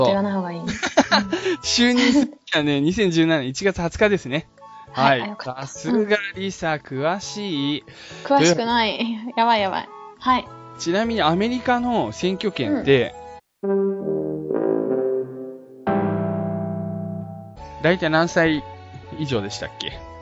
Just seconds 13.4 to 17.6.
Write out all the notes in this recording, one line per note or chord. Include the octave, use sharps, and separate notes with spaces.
G3
D#2
A1
C3
G#2 E3 G3 E5 G5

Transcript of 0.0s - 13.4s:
なこと言わない方がいいね。就任する日はね、2017年1月20日ですね。ははいさすがリサ、詳しい。詳しくない。やばいやばい。はい。ちなみにアメリカの選挙権って、